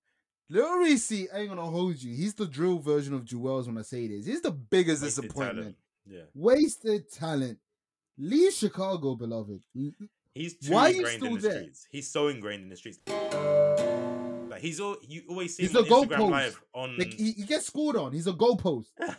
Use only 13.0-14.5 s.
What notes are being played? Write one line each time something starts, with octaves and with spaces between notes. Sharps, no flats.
E3 G#3 G4
G2 D3
G#2 B2 E3 F3